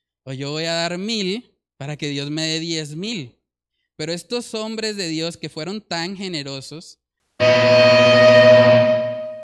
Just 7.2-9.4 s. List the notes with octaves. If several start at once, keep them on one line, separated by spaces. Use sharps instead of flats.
A#2 B3 D#5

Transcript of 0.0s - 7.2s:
O yo voy a dar mil para que Dios me dé diez mil. Pero estos hombres de Dios que fueron tan generosos,